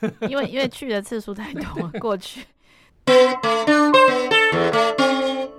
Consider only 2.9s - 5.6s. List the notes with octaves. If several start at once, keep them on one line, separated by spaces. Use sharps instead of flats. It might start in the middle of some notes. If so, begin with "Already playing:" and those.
B3
A3
D4
C5
B3
A4
E2
A3
C4